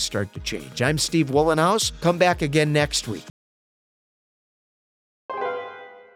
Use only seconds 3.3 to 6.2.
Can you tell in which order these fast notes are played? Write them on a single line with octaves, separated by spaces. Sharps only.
C5 G#4 G5 B4 F5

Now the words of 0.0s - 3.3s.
start to change. I'm Steve Wohlenhaus. Come back again next week.